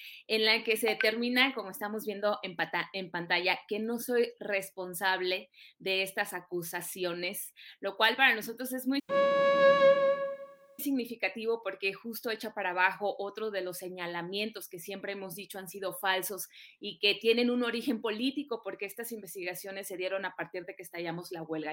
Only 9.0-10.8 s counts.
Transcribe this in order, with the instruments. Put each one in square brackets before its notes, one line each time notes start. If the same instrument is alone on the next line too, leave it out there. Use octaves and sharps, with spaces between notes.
[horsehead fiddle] C#5